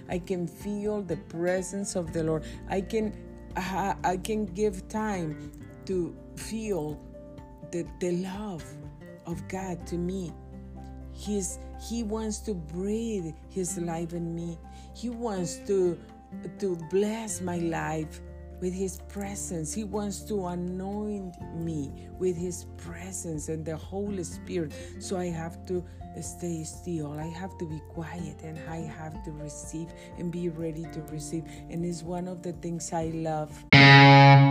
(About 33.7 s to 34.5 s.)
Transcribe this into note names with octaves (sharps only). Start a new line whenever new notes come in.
C#3